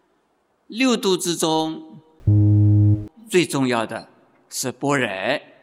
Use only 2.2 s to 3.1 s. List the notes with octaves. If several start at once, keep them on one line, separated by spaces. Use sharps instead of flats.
G#2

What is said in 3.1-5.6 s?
最重要的是般若。